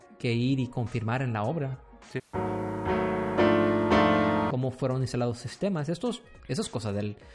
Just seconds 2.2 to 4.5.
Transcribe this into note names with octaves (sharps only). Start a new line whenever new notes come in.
G#1 G#2 F#3 A3
G#1 G#2 F#3 A3
G#2 F3 A3 D4 F4
G#2 F3 A3 D4 F4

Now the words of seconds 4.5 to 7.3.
cómo fueron instalados sistemas. Estos, eso es cosa del,